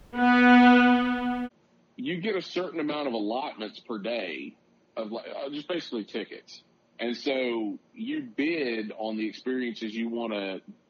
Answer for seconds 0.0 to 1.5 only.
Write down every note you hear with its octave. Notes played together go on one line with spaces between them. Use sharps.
B3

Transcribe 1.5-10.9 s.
you get a certain amount of allotments per day of uh, just basically tickets. And so you bid on the experiences you want to